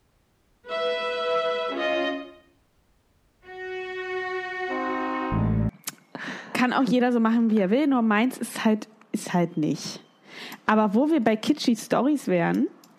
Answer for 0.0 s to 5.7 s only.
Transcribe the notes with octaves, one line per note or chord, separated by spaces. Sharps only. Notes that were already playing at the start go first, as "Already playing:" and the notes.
B4 E5
C#4 F4 D#5
F#4
C4 D#4
A1 D3 G#3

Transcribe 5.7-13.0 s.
kann auch jeder so machen, wie er will. Nur meins ist halt, ist halt nicht. Aber wo wir bei kitschy Stories wären,